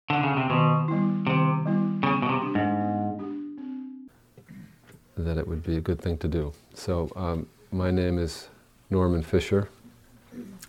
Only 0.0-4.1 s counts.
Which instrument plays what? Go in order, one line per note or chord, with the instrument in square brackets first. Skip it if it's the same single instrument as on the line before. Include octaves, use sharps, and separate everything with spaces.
[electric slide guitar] D3
C#3
C3
[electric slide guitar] B2 [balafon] D#3
[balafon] G3 B3 E4
[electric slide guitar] C3 [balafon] D#3
[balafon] G3 B3 E4
[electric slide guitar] C#3 [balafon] B3
[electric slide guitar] B2
C3
[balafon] D4 G4
[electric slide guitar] G#2
[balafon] B3
D4 G4
C4